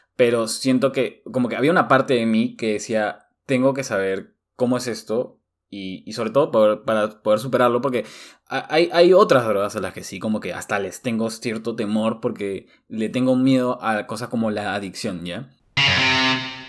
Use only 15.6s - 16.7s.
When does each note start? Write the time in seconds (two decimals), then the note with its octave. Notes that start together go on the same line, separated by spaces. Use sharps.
15.78 C#3
15.87 F#2
15.97 C3